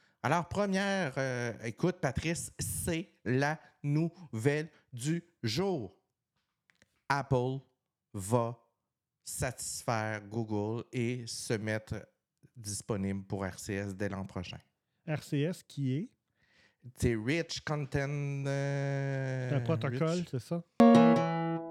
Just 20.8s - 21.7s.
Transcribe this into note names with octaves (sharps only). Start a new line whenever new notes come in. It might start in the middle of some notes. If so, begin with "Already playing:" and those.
Already playing: A#3 C#5
E3
E3